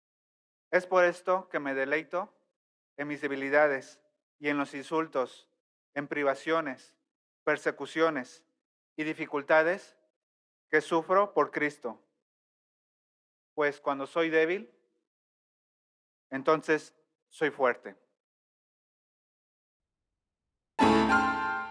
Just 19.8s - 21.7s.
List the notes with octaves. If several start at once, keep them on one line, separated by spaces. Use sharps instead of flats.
C#2 A3 C#4 E4 A5
G5 A5 C6 F6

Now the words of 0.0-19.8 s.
Es por esto que me deleito en mis debilidades y en los insultos, en privaciones, persecuciones y dificultades que sufro por Cristo. Pues cuando soy débil, entonces soy fuerte.